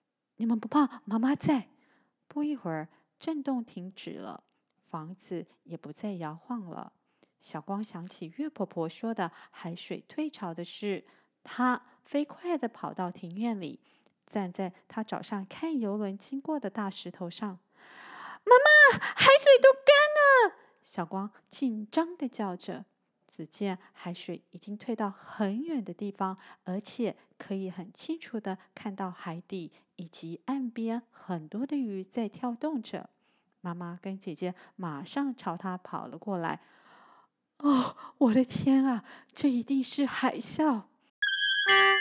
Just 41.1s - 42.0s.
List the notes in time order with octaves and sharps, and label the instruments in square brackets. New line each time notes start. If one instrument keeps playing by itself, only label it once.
[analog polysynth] G6 G#6
[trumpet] G4 [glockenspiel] A6 C7 F#7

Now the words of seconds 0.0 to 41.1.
你们不怕？妈妈在。不一会儿，震动停止了，房子也不再摇晃了。小光想起月婆婆说的海水退潮的事，他飞快地跑到庭院里，站在他早上看游轮经过的大石头上。妈妈，海水都干了！小光紧张地叫着。只见海水已经退到很远的地方，而且可以很清楚的看到海底以及岸边很多的鱼在跳动着。妈妈跟姐姐马上朝他跑了过来。哦，我的天啊，这一定是海啸！